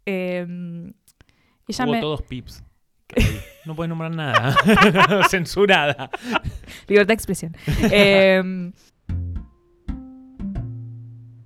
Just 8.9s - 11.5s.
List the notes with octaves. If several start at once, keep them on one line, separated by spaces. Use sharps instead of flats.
F2
F4
C4
G3
A#2 C4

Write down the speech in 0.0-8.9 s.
Em, ella Hubo me- todos pips. No puedes nombrar nada. Censurada. Libertad de expresión. Eh,